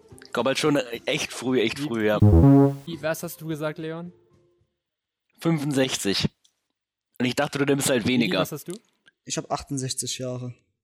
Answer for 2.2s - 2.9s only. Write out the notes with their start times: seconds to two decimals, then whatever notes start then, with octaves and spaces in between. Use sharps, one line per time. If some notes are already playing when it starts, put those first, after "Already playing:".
2.22 G#2
2.32 E2
2.43 C#3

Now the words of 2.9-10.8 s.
Wie, was hast du gesagt, Leon? 65. Und ich dachte, du nimmst halt Wie, weniger. was hast du? Ich habe 68 Jahre.